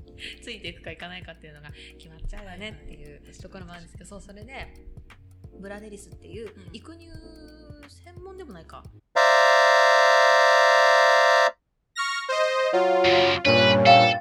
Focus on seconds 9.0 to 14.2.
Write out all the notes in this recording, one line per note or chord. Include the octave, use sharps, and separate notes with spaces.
C5 D5 E5 F5 A#5
C#6 F6 A#6
C5 D#5
F#3 F4
F#2 C#3
G2 A#2 C#4 B4
A4 F5 G5